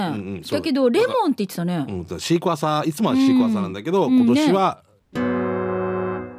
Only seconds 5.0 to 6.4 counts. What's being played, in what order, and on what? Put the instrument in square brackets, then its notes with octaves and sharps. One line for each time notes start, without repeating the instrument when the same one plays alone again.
[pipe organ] E2 G#2 C5 [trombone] F#3 [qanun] B3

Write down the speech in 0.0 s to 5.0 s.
んうんそうだけど、レモンって言ってたね。うん、シークワーサー、いつもはシークワーサーなんだけど、今年は